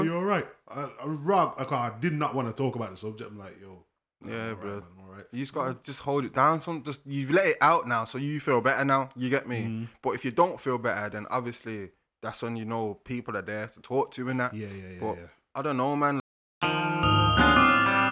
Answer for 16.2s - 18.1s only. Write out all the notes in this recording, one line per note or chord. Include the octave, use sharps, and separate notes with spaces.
D#3 F3
D2 G#2 D#6 F6 F7
D#2 F#3 G#3 B3 D4 F4 D#6 F#6
A2 F#3 C4 F4 D6
G3